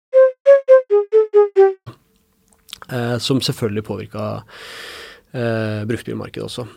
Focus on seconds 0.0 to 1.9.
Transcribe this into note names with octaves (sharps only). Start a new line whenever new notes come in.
C5
C#5
C5
G#4
A4
G#4
G4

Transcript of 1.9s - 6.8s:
da. Eh, som selvfølgelig påvirka eh, bruktbilmarkedet også.